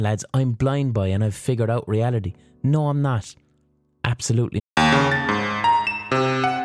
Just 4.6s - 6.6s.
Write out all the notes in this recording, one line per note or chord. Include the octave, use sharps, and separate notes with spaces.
D#2
C#3
A6
G#2
A#5
E7
C3
F#5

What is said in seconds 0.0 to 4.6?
lads? I'm Blind Boy and I've figured out reality. No, I'm not. Absolutely